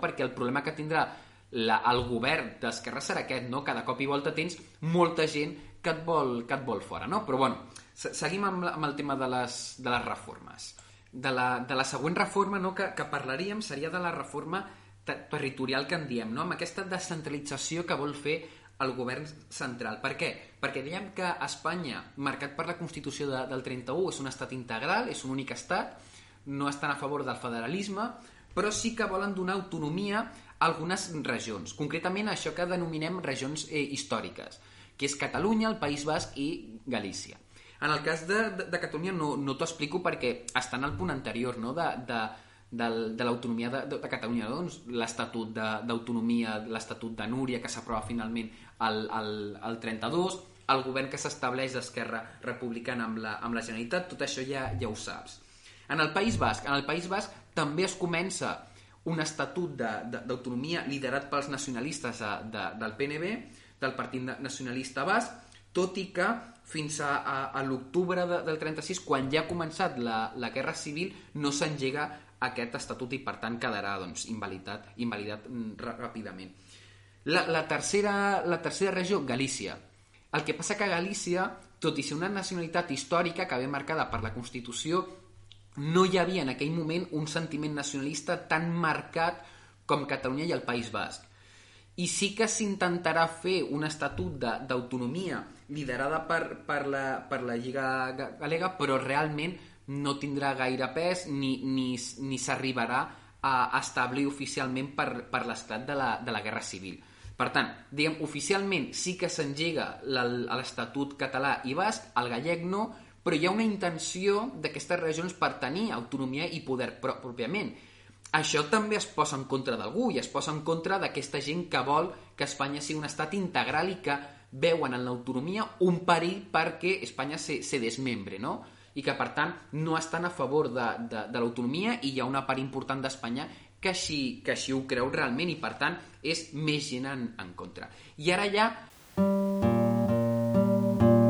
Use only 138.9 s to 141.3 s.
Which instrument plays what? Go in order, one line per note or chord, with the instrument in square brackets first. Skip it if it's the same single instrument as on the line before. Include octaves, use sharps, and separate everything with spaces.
[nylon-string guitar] G3
A#2
A#2
G3
A#2